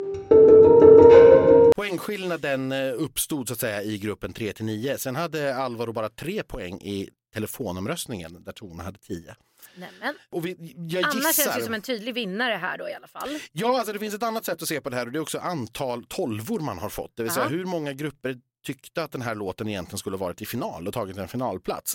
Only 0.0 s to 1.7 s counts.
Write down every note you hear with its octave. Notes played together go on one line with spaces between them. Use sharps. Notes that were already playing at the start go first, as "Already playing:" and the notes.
Already playing: G4
A4
A4
A#4
A4
A#4
C5
C5
A#4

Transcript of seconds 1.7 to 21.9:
Poängskillnaden eh, uppstod så att säga i gruppen 3 till 9. Sen hade Alvaro bara tre poäng i telefonomröstningen där Tone hade 10. Nämen. Och vi, jag Anna gissar... känns ju som en tydlig vinnare här då i alla fall. Ja, alltså det finns ett annat sätt att se på det här och det är också antal tolvor man har fått. Det vill säga Ja. hur många grupper tyckte att den här låten egentligen skulle varit i final och tagit en finalplats.